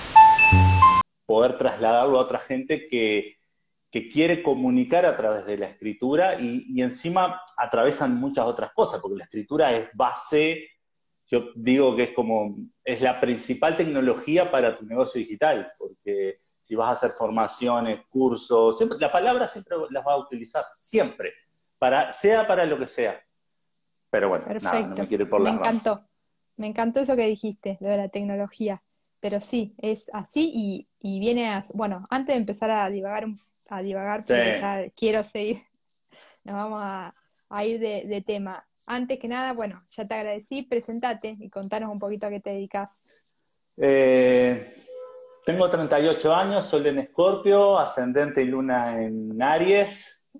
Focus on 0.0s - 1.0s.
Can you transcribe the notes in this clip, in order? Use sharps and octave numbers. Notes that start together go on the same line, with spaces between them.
A5
E7
F#2
C6